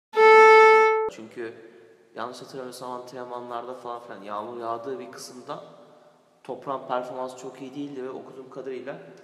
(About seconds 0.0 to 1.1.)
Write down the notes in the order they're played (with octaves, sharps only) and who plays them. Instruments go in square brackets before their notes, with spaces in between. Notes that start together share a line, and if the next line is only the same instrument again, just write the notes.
[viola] A4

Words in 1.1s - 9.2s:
Çünkü yanlış hatırlamıyorsam antrenmanlarda falan filan yağmur yağdığı bir kısımda toprağın performansı çok iyi değildi ve okuduğum kadarıyla